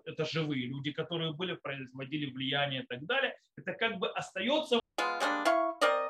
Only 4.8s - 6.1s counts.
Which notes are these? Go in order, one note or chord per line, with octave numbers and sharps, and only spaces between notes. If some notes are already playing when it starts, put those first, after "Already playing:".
G#3 B3 F4
G3 G#3 A#3 D4
E4 F5 C#6
C4 A#4 D5 D#5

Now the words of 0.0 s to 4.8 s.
это живые люди, которые были, производили влияние и так далее, это как бы остается